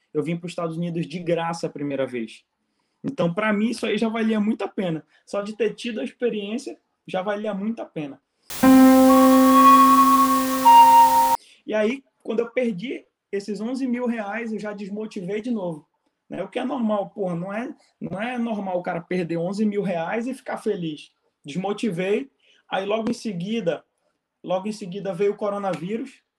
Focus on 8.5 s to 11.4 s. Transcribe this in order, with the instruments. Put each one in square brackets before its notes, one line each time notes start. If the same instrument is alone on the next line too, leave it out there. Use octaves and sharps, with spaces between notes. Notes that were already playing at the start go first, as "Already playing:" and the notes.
[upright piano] C4
[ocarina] C#6
A#5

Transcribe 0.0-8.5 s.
Eu vim para os Estados Unidos de graça a primeira vez. Então, para mim, isso aí já valia muito a pena. Só de ter tido a experiência, já valia muito a pena.